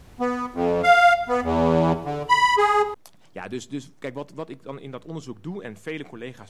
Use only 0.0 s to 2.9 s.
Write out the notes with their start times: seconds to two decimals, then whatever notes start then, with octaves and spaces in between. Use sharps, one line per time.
0.20 B3
0.54 F2
0.83 F5
1.29 B3
1.43 E2
2.05 D3
2.29 B5
2.58 G#4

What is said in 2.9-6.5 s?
Ja, dus, dus kijk, wat, wat ik dan in dat onderzoek doe, en vele collega's